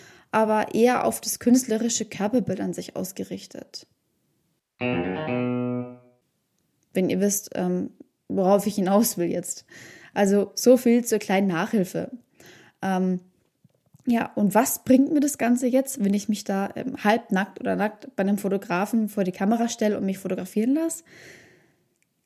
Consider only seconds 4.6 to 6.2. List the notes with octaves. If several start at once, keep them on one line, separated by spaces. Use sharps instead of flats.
B2
F2
F#2
D#3
B2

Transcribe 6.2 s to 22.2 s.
wenn ihr wisst, ähm, worauf ich hinaus will jetzt. Also so viel zur kleinen Nachhilfe. Ähm, ja, und was bringt mir das Ganze jetzt, wenn ich mich da ähm, halbnackt oder nackt bei einem Fotografen vor die Kamera stelle und mich fotografieren lasse?